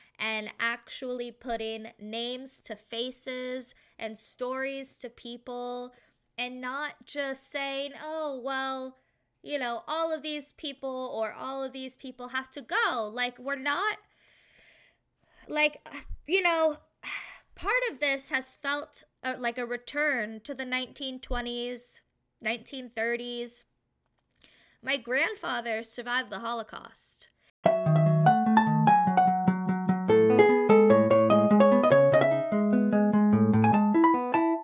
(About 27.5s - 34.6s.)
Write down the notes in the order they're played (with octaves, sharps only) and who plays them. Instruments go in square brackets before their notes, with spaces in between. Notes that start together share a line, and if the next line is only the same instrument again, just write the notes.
[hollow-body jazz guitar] F#3 E5
D#3
E5
F#3
A3 F#5
A3
A5
D#3
F#3 G#5
F#3
F#5
F#3
F#3
F#3
F#3
A2 A4
B3
G#4
B3
G#3 A4
A2 C#5
A2 C#5
G#3 D#5
G#3
C#5
B3
D#5
C#3 C#5
C#3 D#5
E5
D#4
G#3
B3
G#3
G#3
A2
A2
G#5
G#3 A5
E4
B5
B3
E4 A5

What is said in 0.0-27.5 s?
and actually putting names to faces and stories to people and not just saying, oh, well, you know, all of these people or all of these people have to go. Like, we're not, like, you know, part of this has felt uh, like a return to the 1920s, 1930s. My grandfather survived the Holocaust.